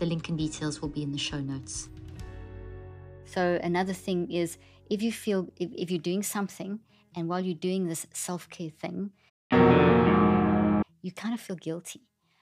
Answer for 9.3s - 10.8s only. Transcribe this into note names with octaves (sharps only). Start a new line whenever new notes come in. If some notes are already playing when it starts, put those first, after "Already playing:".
F1 F2 B2 D#3 F#3
D3
A#2
G#2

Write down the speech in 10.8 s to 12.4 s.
you kind of feel guilty